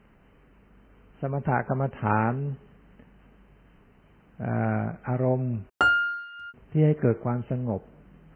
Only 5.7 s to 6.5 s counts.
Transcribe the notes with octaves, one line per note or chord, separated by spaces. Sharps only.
F6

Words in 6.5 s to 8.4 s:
ที่ให้เกิดความสงบ